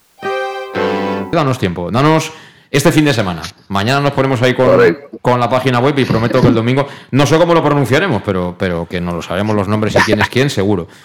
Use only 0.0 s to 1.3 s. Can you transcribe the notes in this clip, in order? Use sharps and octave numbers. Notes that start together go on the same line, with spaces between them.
G4 C5 D#5 G5
G2 F#3 C4 C#4 A4 B4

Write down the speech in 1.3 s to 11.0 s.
Danos tiempo. Danos este fin de semana. Mañana nos ponemos ahí con, con la página web y prometo que el domingo, no sé cómo lo pronunciaremos, pero, pero que nos lo sabemos los nombres y quién es quién, seguro.